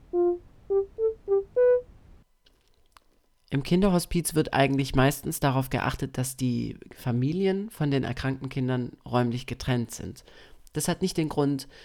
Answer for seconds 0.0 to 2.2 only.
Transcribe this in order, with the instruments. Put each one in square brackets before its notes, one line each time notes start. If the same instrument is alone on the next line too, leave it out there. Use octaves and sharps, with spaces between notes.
[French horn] F4
G4
A4
G4
B4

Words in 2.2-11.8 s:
Im Kinderhospiz wird eigentlich meistens darauf geachtet, dass die Familien von den erkrankten Kindern räumlich getrennt sind. Das hat nicht den Grund,